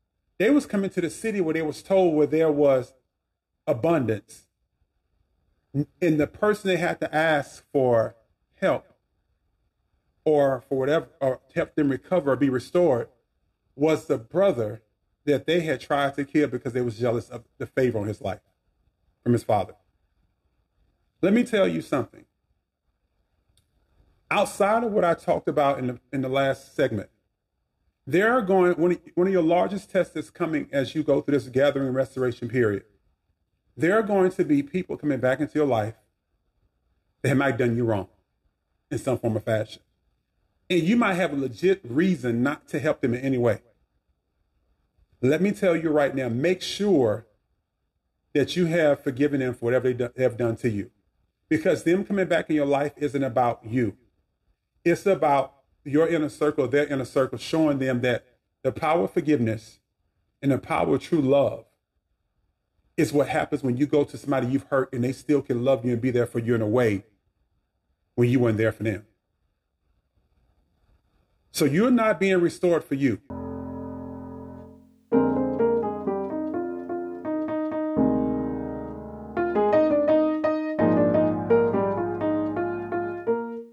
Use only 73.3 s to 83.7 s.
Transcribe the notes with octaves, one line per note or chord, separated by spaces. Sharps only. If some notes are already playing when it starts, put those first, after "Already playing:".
Already playing: F1 F2
F2 D3 G#3 A#3 C4 A#4
C4 C5
A#3 A#4
G#3 G#4
G3 G4
D#4
F4
F4
D#4
D#4
D#4
D2 C3 D#3 G#3
F4
G#3 G#4
D#4 D#5
D4 D5
D#4 D#5
D#4 D#5
A#1 G#2 F3 A#3 D#4 D#5
D4 D5
D#4 D#5
A#3 A#4
G3 G4
F4
D#4
F4
F4
A#3 A#4